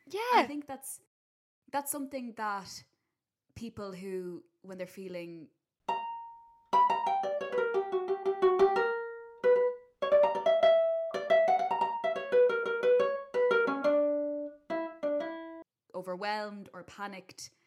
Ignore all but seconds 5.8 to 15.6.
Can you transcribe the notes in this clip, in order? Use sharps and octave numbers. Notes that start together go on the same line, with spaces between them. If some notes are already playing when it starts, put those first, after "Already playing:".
A#5
B5
A#5
G5
D5
C#5
B4
A#4
G4
F#4
G4
G4
F#4
G4
A#4
B4
B4
C#5
D5
A#5
D5
E5
E5
D5
E5
F#5
F#5
A#5
A#5
E5
C#5
B4
A#4
A#4
B4
C#5
B4
A#4
C#4
D4
E4
D4
E4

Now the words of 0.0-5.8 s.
Yeah, I think that's that's something that people who when they're feeling